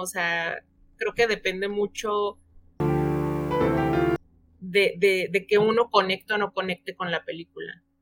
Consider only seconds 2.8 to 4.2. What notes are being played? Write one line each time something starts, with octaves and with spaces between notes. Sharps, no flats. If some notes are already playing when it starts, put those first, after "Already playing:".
Already playing: D2 D3 F3 A3 D4
G4
B4
D2 C3 E3 A3 C4 A4
G4
F4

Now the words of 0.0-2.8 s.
O sea, creo que depende mucho